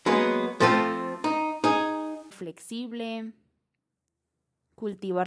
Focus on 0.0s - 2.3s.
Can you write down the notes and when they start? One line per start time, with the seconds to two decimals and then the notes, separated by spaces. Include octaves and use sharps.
0.06 F#3 G#3 A#3 B3
0.60 F3 A3 C4 F4 A4
1.24 D#4
1.64 D#4 G#4